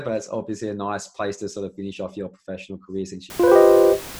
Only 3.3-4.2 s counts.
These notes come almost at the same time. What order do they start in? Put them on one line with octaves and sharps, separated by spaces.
F4 B4 C5 G4 D#5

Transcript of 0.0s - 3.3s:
But it's obviously a nice place to sort of finish off your professional career since